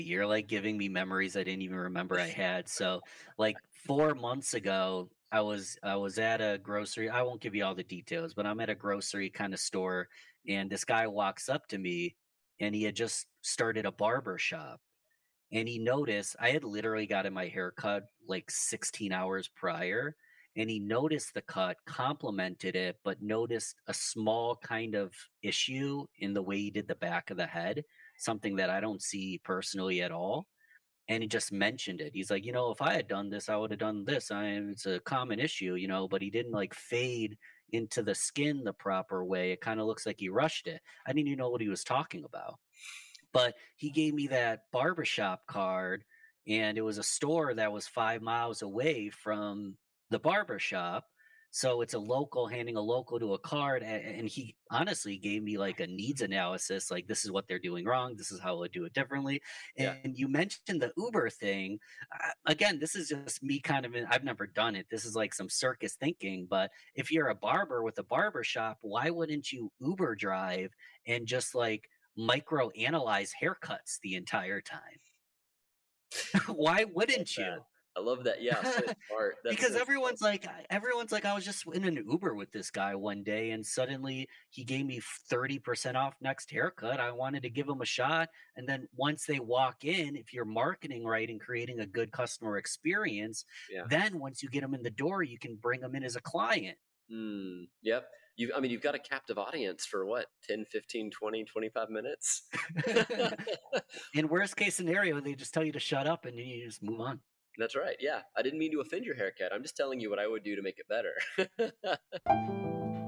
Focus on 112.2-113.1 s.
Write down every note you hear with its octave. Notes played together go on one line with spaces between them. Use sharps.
F5
A2 G5
G3
E3
A2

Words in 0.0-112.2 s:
You're like giving me memories I didn't even remember I had. So, like four months ago, I was I was at a grocery. I won't give you all the details, but I'm at a grocery kind of store, and this guy walks up to me, and he had just started a barber shop, and he noticed I had literally gotten my hair cut like 16 hours prior, and he noticed the cut, complimented it, but noticed a small kind of issue in the way he did the back of the head, something that I don't see personally at all and he just mentioned it. He's like, you know, if I had done this, I would have done this. I it's a common issue, you know, but he didn't like fade into the skin the proper way. It kind of looks like he rushed it. I didn't even know what he was talking about. But he gave me that barbershop card and it was a store that was 5 miles away from the barbershop so it's a local handing a local to a card, and, he honestly gave me like a needs analysis. Like this is what they're doing wrong. This is how I would do it differently. Yeah. And you mentioned the Uber thing. Uh, again, this is just me kind of. In, I've never done it. This is like some circus thinking. But if you're a barber with a barber shop, why wouldn't you Uber drive and just like micro analyze haircuts the entire time? why wouldn't you? I love that. Yeah, so because so everyone's smart. like, everyone's like, I was just in an Uber with this guy one day, and suddenly he gave me thirty percent off next haircut. I wanted to give him a shot, and then once they walk in, if you're marketing right and creating a good customer experience, yeah. then once you get them in the door, you can bring them in as a client. Mm, yep. You, I mean, you've got a captive audience for what, 10, 15, 20, 25 minutes? in worst case scenario, they just tell you to shut up and you just move on. That's right. Yeah. I didn't mean to offend your haircut. I'm just telling you what I would do to make it better.